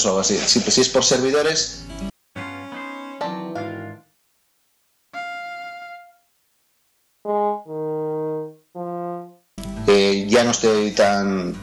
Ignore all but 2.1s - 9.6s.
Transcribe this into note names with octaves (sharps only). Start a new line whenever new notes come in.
G2 B3 C#4 F4
B3 D#4 C5
D#3 E3 F#3 C4 G4 D5 A5
G#2 B2 D4 F4 F5
F5
G#3
D#3
F3